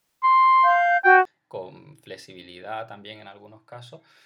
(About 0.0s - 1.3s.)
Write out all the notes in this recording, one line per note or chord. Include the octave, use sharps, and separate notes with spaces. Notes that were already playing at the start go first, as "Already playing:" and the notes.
C6
F5 G6
F#4 G5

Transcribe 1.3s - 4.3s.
con flexibilidad también en algunos casos,